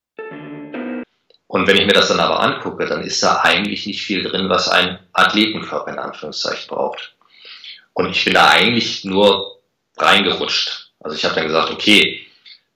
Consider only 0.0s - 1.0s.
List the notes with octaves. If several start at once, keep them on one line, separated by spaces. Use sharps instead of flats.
A4
D#2 D3
B3 D#4 E4 A#4 C5